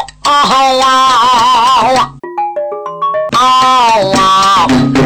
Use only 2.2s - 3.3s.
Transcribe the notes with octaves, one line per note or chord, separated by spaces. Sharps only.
F4
G#5
D5
G#4
C6
C#6
D#5